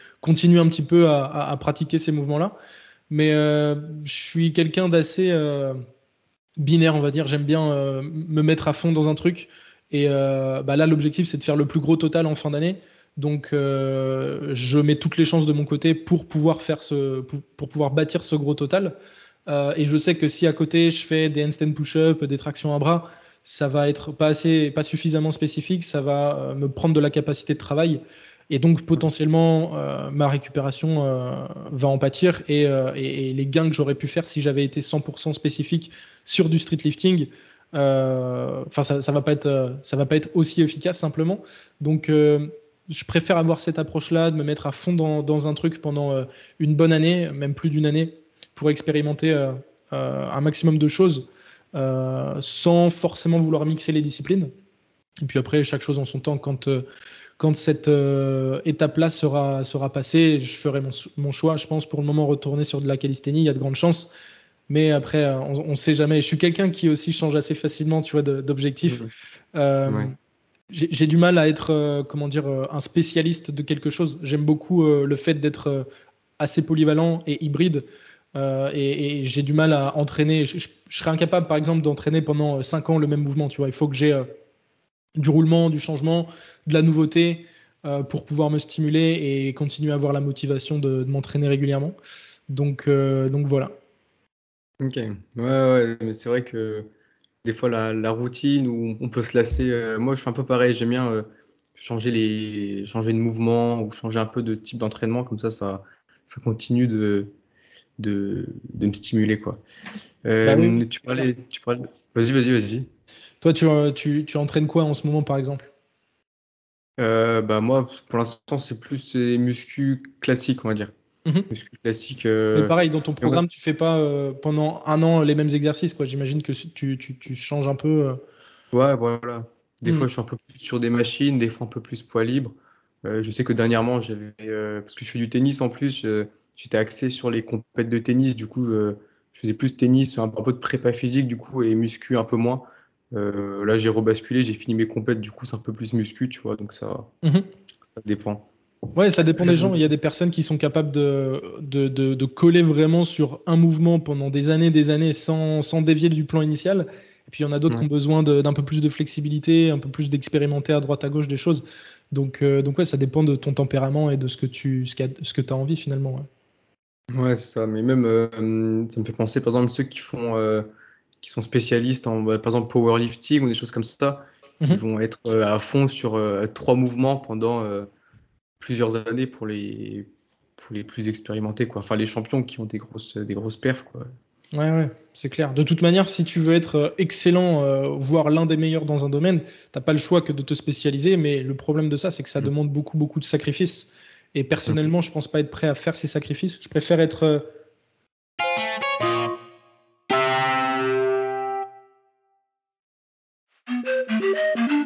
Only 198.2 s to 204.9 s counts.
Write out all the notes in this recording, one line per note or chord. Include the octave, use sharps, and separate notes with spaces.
F4 C5 G#5
A3
C#5
A#2 F4 D#5 C6 D#6
C#6
G4 E5
B3
C5
A3
G4
D#5
A#3
D4